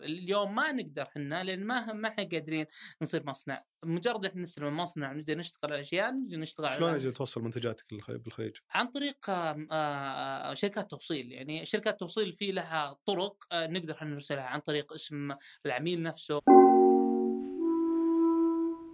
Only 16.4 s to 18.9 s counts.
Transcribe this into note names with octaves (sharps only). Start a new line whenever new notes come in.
A#3 C#4 F#4
E4